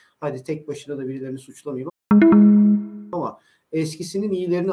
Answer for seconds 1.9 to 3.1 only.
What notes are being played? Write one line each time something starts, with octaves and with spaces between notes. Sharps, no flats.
G#3
E4
G#3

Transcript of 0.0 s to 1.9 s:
hadi tek başına da birilerini suçlamayayım